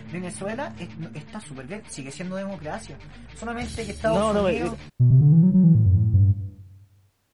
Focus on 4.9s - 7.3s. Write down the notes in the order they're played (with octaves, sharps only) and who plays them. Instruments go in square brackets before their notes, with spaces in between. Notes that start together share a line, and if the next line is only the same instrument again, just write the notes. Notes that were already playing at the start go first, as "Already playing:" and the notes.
[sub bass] B2
C3
D3
E3
F#3
F#3
E3
A2
F#2
A2
G2